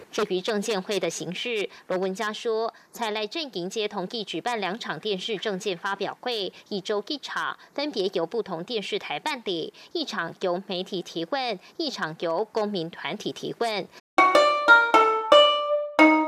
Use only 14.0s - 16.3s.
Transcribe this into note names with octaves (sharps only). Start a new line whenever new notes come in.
F#4
D5
A#4
A4
D5
D#4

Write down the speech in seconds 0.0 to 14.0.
至于证监会的形式，罗文佳说，蔡赖阵营皆同意举办两场电视证件发表会，一周一场，分别由不同电视台办理，一场由媒体提问，一场由公民团体提问。